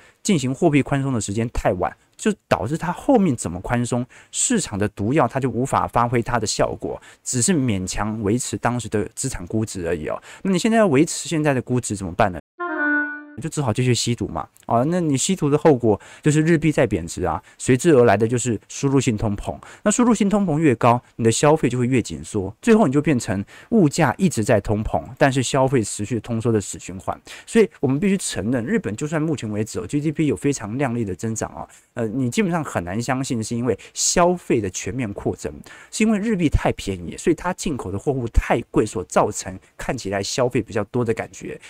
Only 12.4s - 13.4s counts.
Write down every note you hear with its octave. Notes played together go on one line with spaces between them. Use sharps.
F4
D#4
D4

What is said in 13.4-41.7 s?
就只好继续吸毒嘛。啊，那你吸毒的后果就是日币在贬值啊，随之而来的就是输入性通膨。那输入性通膨越高，你的消费就会越紧缩，最后你就变成物价一直在通膨，但是消费持续通缩的死循环。所以我们必须承认，日本就算目前为止哦，GDP 有非常亮丽的增长啊，呃，你基本上很难。相信是因为消费的全面扩增，是因为日币太便宜，所以它进口的货物太贵所造成看起来消费比较多的感觉。